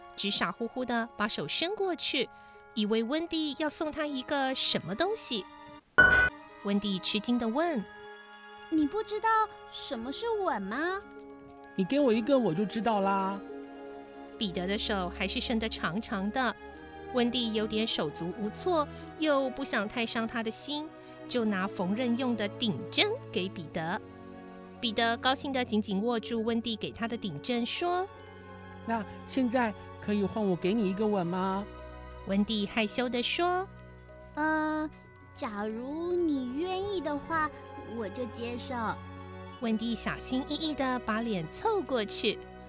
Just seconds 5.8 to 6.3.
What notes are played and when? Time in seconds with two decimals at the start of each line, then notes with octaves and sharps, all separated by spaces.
5.98 F#6